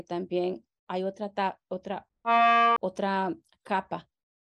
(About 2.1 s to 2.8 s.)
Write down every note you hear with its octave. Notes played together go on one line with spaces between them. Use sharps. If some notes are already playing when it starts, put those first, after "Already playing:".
A#3